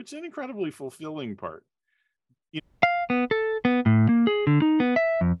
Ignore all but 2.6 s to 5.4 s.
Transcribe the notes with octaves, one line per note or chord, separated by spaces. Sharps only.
F5
B3
A4
B3
A2
A#3
G#4
D3
D#4
B3
E5
F2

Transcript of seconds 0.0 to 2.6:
It's an incredibly fulfilling part. You